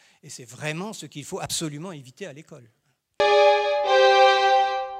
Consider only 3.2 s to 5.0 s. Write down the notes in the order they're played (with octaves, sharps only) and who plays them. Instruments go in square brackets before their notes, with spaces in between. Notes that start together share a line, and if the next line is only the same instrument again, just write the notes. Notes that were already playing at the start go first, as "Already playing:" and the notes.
Already playing: [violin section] G#4 D5 G#5
G4 C5 G5